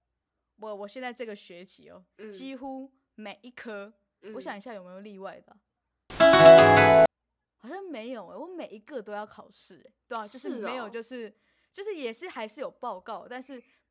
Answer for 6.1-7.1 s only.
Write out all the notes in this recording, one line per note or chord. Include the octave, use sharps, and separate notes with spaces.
C#4 E4
F#4
E3
E4
G#2 G#4
A3 B4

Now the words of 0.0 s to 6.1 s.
我我现在这个学期哦，嗯。几乎每一科，我想一下有没有例外的啊、